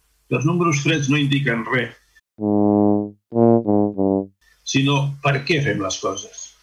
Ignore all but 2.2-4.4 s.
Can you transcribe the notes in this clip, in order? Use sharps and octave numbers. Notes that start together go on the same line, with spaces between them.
G#2
A#2
G#2
G2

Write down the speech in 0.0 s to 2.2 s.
que els números freds no indiquen res,